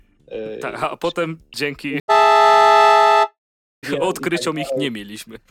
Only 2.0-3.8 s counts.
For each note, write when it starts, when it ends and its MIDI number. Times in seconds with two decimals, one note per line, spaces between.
2.09 3.23 68
2.09 3.23 76
2.09 3.23 81